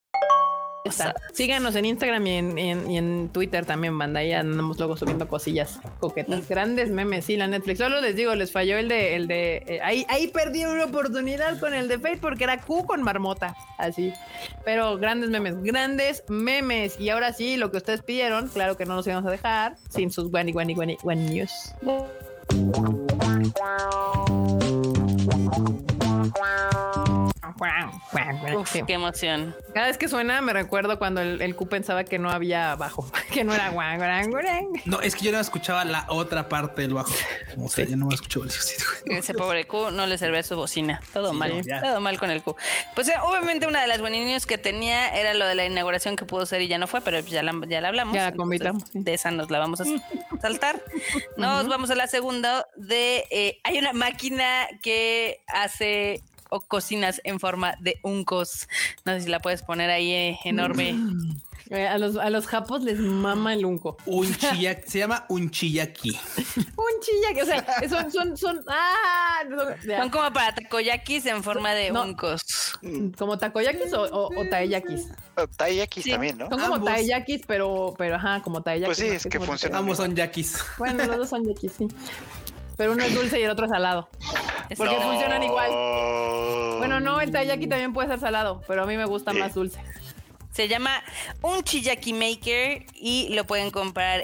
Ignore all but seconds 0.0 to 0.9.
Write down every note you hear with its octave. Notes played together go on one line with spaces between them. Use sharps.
G5
D5
C#6